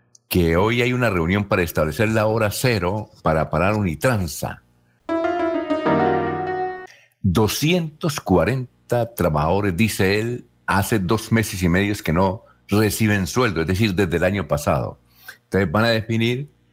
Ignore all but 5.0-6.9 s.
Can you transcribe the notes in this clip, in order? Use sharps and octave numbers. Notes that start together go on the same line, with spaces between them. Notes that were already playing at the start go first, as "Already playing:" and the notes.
E4
F4
E4
D#4
D#4
F#2 D#3 G3 A#3 E4
F#4
F4
F#4
F#4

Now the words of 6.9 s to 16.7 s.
240 trabajadores, dice él, hace dos meses y medio que no reciben sueldo, es decir, desde el año pasado. Entonces van a definir